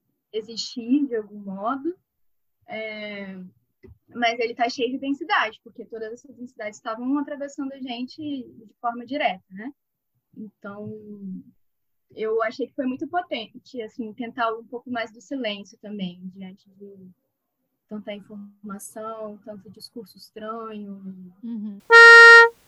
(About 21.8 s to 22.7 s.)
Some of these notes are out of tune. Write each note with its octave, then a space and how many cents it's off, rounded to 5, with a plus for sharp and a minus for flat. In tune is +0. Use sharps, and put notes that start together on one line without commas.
A#4 -10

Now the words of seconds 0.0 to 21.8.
existir de algum modo. É... Mas ele está cheio de densidade, porque todas essas densidades estavam atravessando a gente de forma direta, né? Então, eu achei que foi muito potente, assim, tentar um pouco mais do silêncio também, diante de tanta informação, tanto discurso estranho, uhum.